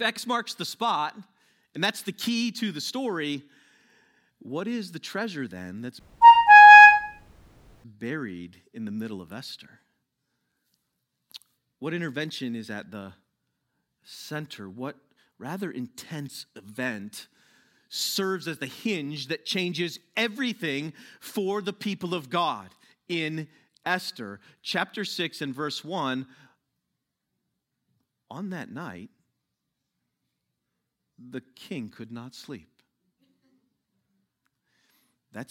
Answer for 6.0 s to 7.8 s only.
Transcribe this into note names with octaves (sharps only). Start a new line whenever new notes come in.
A#5
G#5